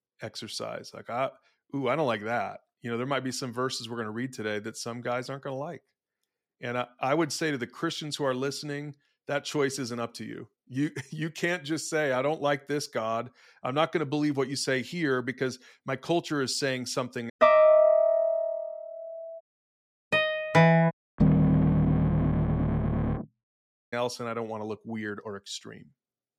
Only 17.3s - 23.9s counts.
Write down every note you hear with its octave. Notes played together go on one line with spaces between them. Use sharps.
D#5 E5 A#5 D6
D#5
E3
D1 D#3 G3 C4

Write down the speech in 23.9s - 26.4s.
else and i don't want to look weird or extreme